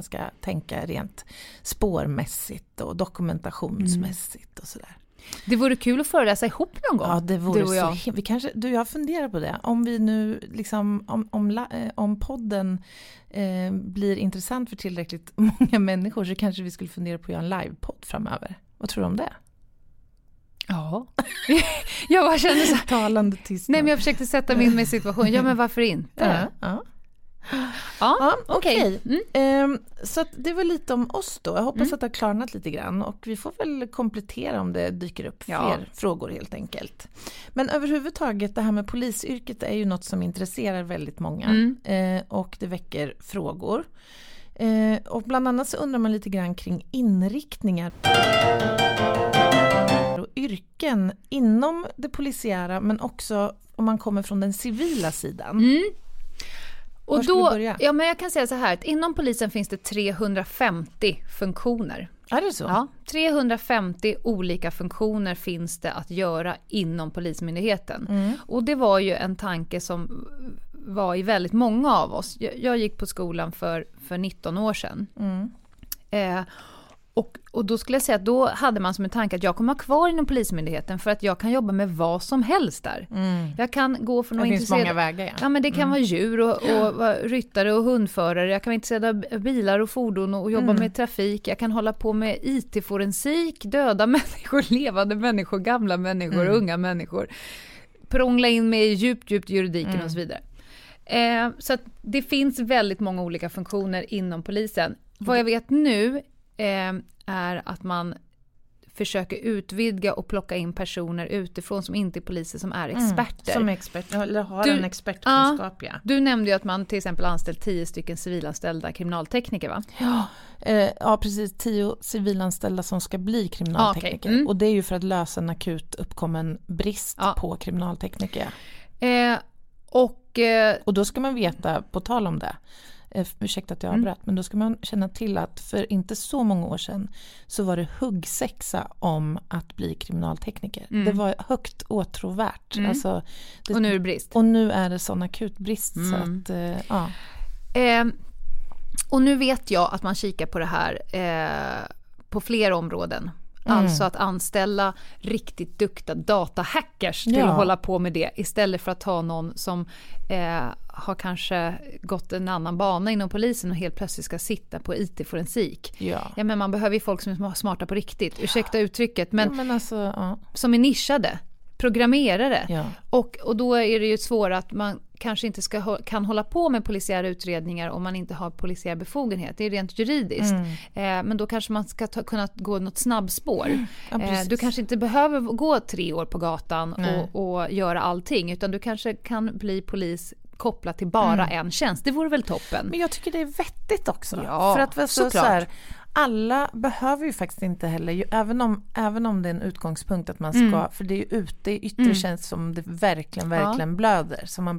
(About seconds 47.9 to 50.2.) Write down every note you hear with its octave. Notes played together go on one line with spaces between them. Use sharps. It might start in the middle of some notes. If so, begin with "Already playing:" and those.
A#2 G5
F5
A3 E5
F5
A#2
A3
A#2 G5
F3 A3
A#2
F3 A3 G5
C3 E5
G3
C3 A5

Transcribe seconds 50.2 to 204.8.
och yrken inom det polisiära men också om man kommer från den civila sidan. Var Och ska då, börja? ja men jag kan säga så här, att inom polisen finns det 350 funktioner. Är det så? Ja, 350 olika funktioner finns det att göra inom Polismyndigheten. Mm. Och det var ju en tanke som var i väldigt många av oss. Jag, jag gick på skolan för, för 19 år sedan. Mm. Eh, och, och då skulle jag säga att då hade man som en tanke att jag kommer ha kvar inom Polismyndigheten för att jag kan jobba med vad som helst där. Mm. Jag kan gå från Det att finns intresserad- många vägar. Ja. Ja men det kan vara djur och, och vara ryttare och hundförare. Jag kan vara intresserad av bilar och fordon och jobba med trafik. Jag kan hålla på med IT-forensik, döda människor, levande människor, gamla människor, unga människor. Prångla in mig i djupt, djupt juridiken och så vidare. Eh, så att det finns väldigt många olika funktioner inom polisen. Vad jag vet nu eh, är att man försöker utvidga och plocka in personer utifrån som inte är poliser som är experter. Som expert, eller har Du- en expertkunskap ja. Du nämnde ju att man till exempel anställt tio stycken civilanställda kriminaltekniker va? Ja, eh, ja precis, tio civilanställda som ska bli kriminaltekniker. Ah, okej. Mm. Och det är ju för att lösa en akut uppkommen brist Ja. på kriminaltekniker. Eh, och eh, Och då ska man veta, på tal om det, eh, ursäkta att jag Mm. avbröt, men då ska man känna till att för inte så många år sedan så var det huggsexa om att bli kriminaltekniker. Det var högt åtråvärt. Alltså, det, Mm. och nu är det brist. och nu är det sån akut brist så Mm. att, eh, ja. Eh, och nu vet jag att man kikar på det här eh, på fler områden. Mm. Alltså att anställa riktigt duktiga datahackers till Ja. att hålla på med det istället för att ta någon som eh, har kanske gått en annan bana inom polisen och helt plötsligt ska sitta på IT-forensik. Ja. Ja men man behöver ju folk som är smarta på riktigt, ursäkta uttrycket, men ja, men alltså, som är nischade, programmerare. Ja. Och, och då är det ju svårt att man kanske inte ska, kan hålla på med polisiära utredningar om man inte har polisiär befogenhet. Det är rent juridiskt. Mm. Eh, men då kanske man ska ta, kunna gå något snabbspår. Ja, eh, du kanske inte behöver gå tre år på gatan och, och göra allting, utan du kanske kan bli polis kopplat till bara Mm. en tjänst. Det vore väl toppen? Men jag tycker det är vettigt också. Ja, för att vara så, så såklart. här, alla behöver ju faktiskt inte heller, ju, även, om, även om det är en utgångspunkt att man ska, Mm. för det är ju ute i yttre tjänst som det verkligen, verkligen blöder. Så man